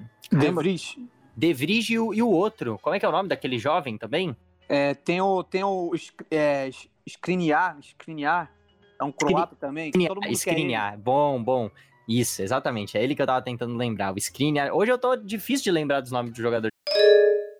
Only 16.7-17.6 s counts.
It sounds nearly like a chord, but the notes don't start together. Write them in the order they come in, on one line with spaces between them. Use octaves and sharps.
D5 D#5 G#4 A4